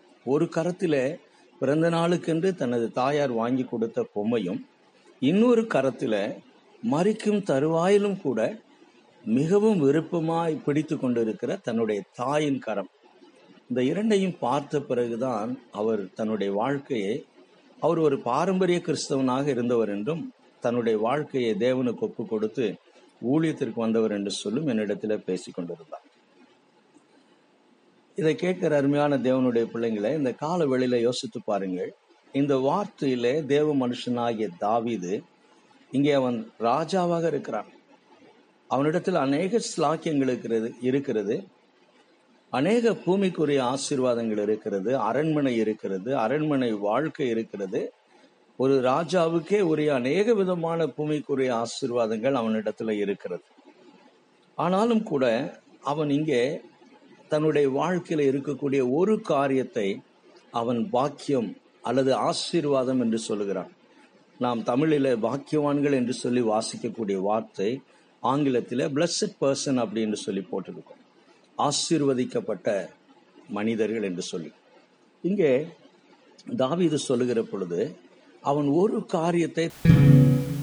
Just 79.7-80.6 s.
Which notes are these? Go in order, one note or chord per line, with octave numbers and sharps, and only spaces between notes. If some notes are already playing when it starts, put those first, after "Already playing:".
C#3 E3 A#3 B3